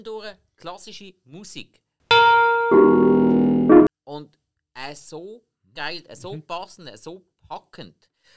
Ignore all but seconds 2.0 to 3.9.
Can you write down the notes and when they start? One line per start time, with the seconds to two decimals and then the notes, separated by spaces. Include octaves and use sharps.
2.11 A#4
2.71 E1 D#4 F#4 G4
3.70 D#4 F4 G#4